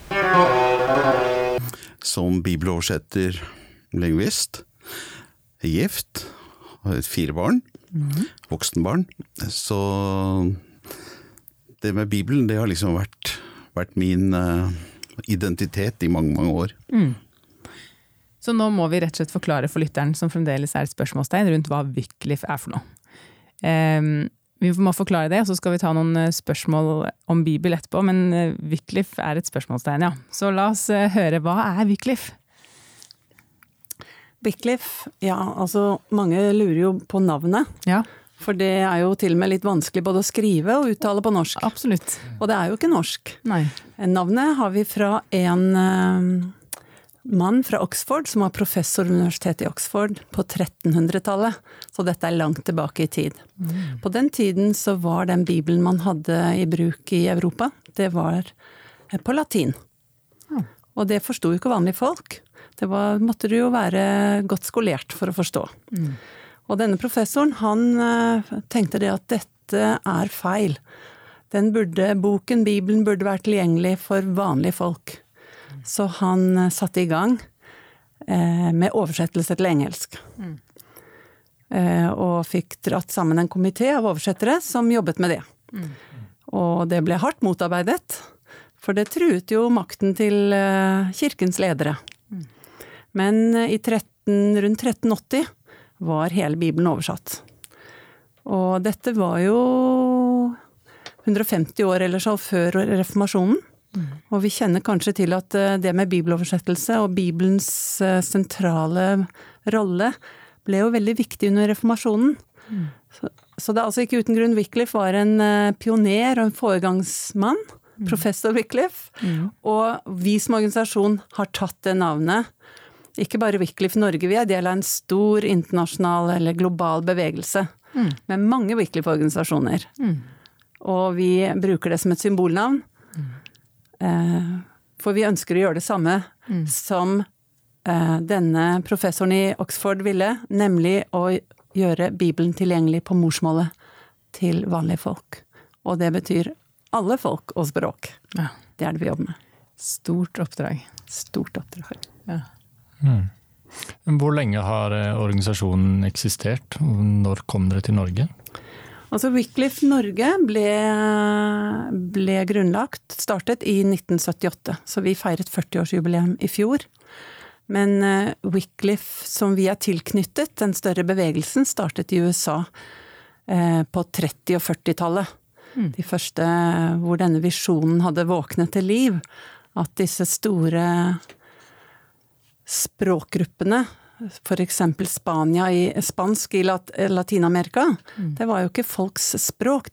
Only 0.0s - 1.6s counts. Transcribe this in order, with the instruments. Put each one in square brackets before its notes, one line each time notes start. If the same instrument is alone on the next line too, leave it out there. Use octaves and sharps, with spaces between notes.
[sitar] G3
F#3
F3
B2
B2
C3
C#3
C3
B2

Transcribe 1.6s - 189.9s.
Som bibeloversetter, lingvist. Gift. Har fire barn. Voksenbarn. Så det med Bibelen, det har liksom vært, vært min uh, identitet i mange, mange år. Så nå må vi rett og slett forklare for lytteren, som fremdeles er et spørsmålstegn, rundt hva Wycliffe er for noe. Um, vi må forklare det, og så skal vi ta noen eh, spørsmål om Bibel etterpå. Men eh, Wycliffe er et spørsmålstegn, ja. Så la oss høre. Hva er Wycliffe? Wycliffe, ja altså mange lurer jo på navnet. Ja, For det er jo til og med litt vanskelig både å skrive og uttale på norsk. absolutt. Og det er jo ikke norsk. Nei. Navnet har vi fra en uh, mann fra Oxford som var professor ved universitetet i Oxford på 1300-tallet. Så dette er langt tilbake i tid. På den tiden så var den bibelen man hadde i bruk i Europa, det var eh, på latin. Ja. Og det forsto jo ikke vanlige folk. Det var, måtte du jo være godt skolert for å forstå. Og denne professoren, han eh, tenkte det at dette er feil. Den burde, boken, Bibelen, burde være tilgjengelig for vanlige folk. Så han eh, satte i gang eh, med oversettelse til engelsk. Eh, og fikk dratt sammen en komité av oversettere som jobbet med det. Og det ble hardt motarbeidet, for det truet jo makten til eh, kirkens ledere. Men eh, i 13, rundt 1380 var hele Bibelen oversatt. Og dette var jo 150 år eller så før reformasjonen. Og vi kjenner kanskje til at eh, det med bibeloversettelse og Bibelens eh, sentrale rolle ble jo veldig viktig under reformasjonen. Så, så det er altså ikke uten grunn Wycliffe var en pioner og en foregangsmann. Professor Wycliffe. Og vi som organisasjon har tatt det navnet. Ikke bare Wycliffe Norge, vi er del av en stor internasjonal eller global bevegelse. Med mange Wycliffe-organisasjoner. Og vi bruker det som et symbolnavn. Eh, For vi ønsker å gjøre det samme som eh, denne professoren i Oxford ville, nemlig å gjøre Bibelen tilgjengelig på morsmålet til vanlige folk. Og det betyr alle folk og språk. Ja. Det er det vi jobber med. Stort oppdrag. Stort oppdrag. Ja. Men Hvor lenge har eh, organisasjonen eksistert? og Når kom dere til Norge? Altså Wycliffe Norge ble, ble grunnlagt, startet i 1978, så vi feiret 40-årsjubileum i fjor. Men eh, Wycliffe, som vi er tilknyttet, den større bevegelsen, startet i USA eh, på 30- og 40-tallet. De første hvor denne visjonen hadde våknet til liv. At disse store språkgruppene f.eks. Spania i spansk i Lat Latin-Amerika. Det var jo ikke folks språk.